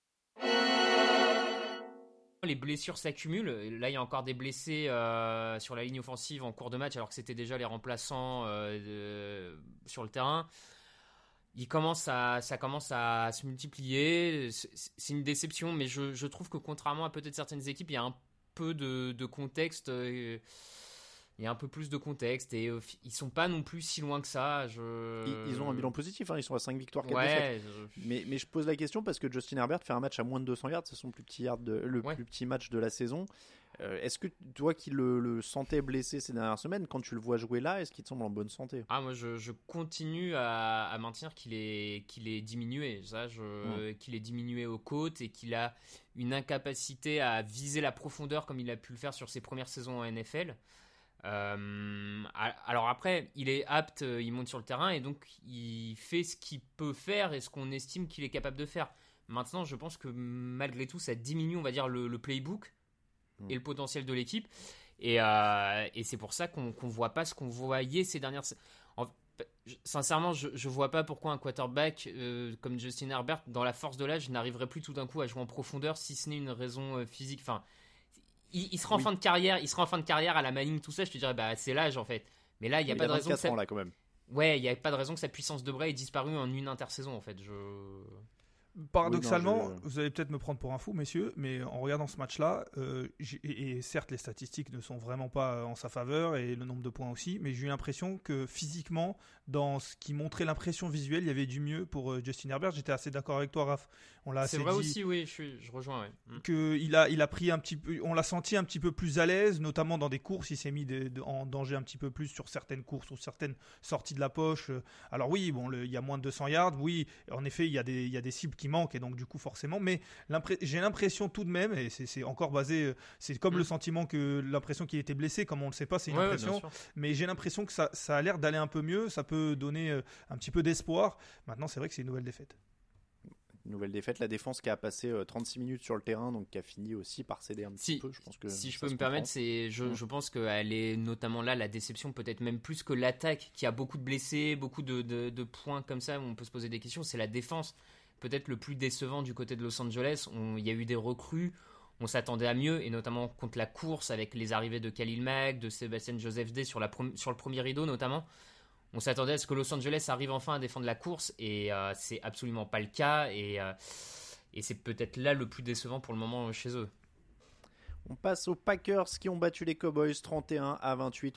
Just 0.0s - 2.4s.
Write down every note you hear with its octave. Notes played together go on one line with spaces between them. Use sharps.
A3 A#3 C4 F#4 E5 F#6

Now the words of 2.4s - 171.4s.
Les blessures s'accumulent. Là, il y a encore des blessés euh, sur la ligne offensive en cours de match alors que c'était déjà les remplaçants euh, sur le terrain. il commence à, ça commence à se multiplier. C'est une déception, mais je, je trouve que contrairement à peut-être certaines équipes, il y a un peu de, de contexte. Il y a un peu plus de contexte et euh, ils sont pas non plus si loin que ça. Je... Ils, ils ont un bilan positif, hein, ils sont à 5 victoires, 4 défaites. Ouais, je- Mais, mais je pose la question parce que Justin Herbert fait un match à moins de 200 yards, c'est son plus petit, yard de, le Ouais. plus petit match de la saison. Euh, est-ce que toi qui le, le sentais blessé ces dernières semaines, quand tu le vois jouer là, est-ce qu'il te semble en bonne santé? Ah moi je, je continue à, à maintenir qu'il est qu'il est diminué ça qu'il est diminué aux côtes et qu'il a une incapacité à viser la profondeur comme il a pu le faire sur ses premières saisons en NFL. Euh, alors après il est apte, euh, il monte sur le terrain et donc il fait ce qu'il peut faire et ce qu'on estime qu'il est capable de faire. Maintenant je pense que malgré tout ça diminue on va dire le, le playbook et le potentiel de l'équipe. Et, euh, et c'est pour ça qu'on qu'on voit pas ce qu'on voyait ces dernières. En- sincèrement, je, je vois pas pourquoi un quarterback euh, comme Justin Herbert, dans la force de l'âge, n'arriverait plus tout d'un coup à jouer en profondeur, si ce n'est une raison physique. Enfin, il, il sera en Oui. fin de carrière, il sera en fin de carrière à la Manning, tout ça. Je te dirais, bah c'est l'âge en fait. Mais là, il y a pas de raison. Que 24 ça... ans là quand même. Ouais, il y a pas de raison que sa puissance de bras ait disparu en une intersaison en fait. Je. Paradoxalement, Oui, non, je- vous allez peut-être me prendre pour un fou, messieurs, mais en regardant ce match-là, euh, j'ai- et, et certes les statistiques ne sont vraiment pas en sa faveur et le nombre de points aussi, mais j'ai eu l'impression que physiquement, dans ce qui montrait l'impression visuelle, il y avait du mieux pour euh, Justin Herbert. J'étais assez d'accord avec toi, Raph. On l'a C'est assez vrai dit aussi, oui, je, suis, je rejoins. Ouais. Mm. que il a il a pris un petit peu on l'a senti un petit peu plus à l'aise notamment dans des courses il s'est mis de- en danger un petit peu plus sur certaines courses ou certaines sorties de la poche Euh, alors oui bon le- il y a moins de 200 yards oui en effet il y a des il y a des cibles qui manquent et donc du coup forcément mais j'ai l'impression tout de même et c'est encore basé euh, c'est comme Mm. le sentiment que l'impression qu'il était blessé comme on le sait pas c'est une Ouais, impression mais j'ai l'impression que ça ça a l'air d'aller un peu mieux ça peut donner euh, un petit peu d'espoir maintenant c'est vrai que c'est une nouvelle défaite Nouvelle défaite, la défense qui a passé euh, 36 minutes sur le terrain, donc qui a fini aussi par céder un petit Si, peu. Je pense que si je peux me permettre, c'est, je, Mm. je pense qu'elle est notamment là la déception, peut-être même plus que l'attaque, qui a beaucoup de blessés, beaucoup de, de, de points comme ça où on peut se poser des questions. C'est la défense, peut-être le plus décevant du côté de Los Angeles. Il y a eu des recrues, on s'attendait à mieux, et notamment contre la course avec les arrivées de Khalil Mack, de Sébastien Joseph Day sur, le premier rideau notamment. On s'attendait à ce que Los Angeles arrive enfin à défendre la course, et euh, c'est absolument pas le cas. Et, euh, et c'est peut-être là le plus décevant pour le moment chez eux. On passe aux Packers qui ont battu les Cowboys 31 à 28.